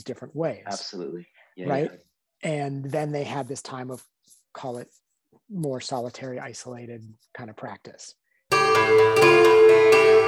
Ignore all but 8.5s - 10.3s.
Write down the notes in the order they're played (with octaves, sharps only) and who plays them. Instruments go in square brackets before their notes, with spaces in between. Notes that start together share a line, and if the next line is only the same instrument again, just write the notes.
[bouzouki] A2 G4
A2
A2
G4
A2 F4
A2
A3
A2 G4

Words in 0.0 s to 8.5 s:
different ways. Absolutely. Yeah, right? Yeah. and then they had this time of call it more solitary isolated kind of practice.